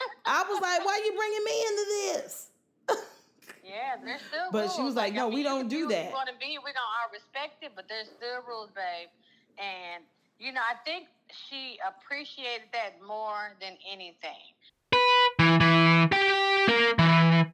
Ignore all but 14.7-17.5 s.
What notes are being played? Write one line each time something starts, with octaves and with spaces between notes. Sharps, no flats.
B4
E3
E3
G4 G5
A#3 A#4
E3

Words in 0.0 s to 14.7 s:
I was like, why are you bringing me into this? yeah, there's still But rules. she was like, no, I mean, we don't do that. We're going to be, we're going to all respect it, but there's still rules, babe. And you know, I think she appreciated that more than anything.